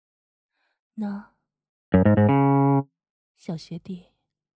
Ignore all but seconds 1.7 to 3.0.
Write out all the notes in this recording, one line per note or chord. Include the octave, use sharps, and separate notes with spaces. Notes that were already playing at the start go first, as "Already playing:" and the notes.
F#2
G#2
G#2
C#3